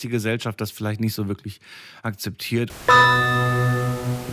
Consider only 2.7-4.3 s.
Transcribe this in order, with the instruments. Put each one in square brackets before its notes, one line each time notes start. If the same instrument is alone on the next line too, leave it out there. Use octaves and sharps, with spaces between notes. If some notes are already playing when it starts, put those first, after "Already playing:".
[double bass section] B2 [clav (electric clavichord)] B4 [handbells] D#6 E6 A6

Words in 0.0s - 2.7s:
die Gesellschaft das vielleicht nicht so wirklich akzeptiert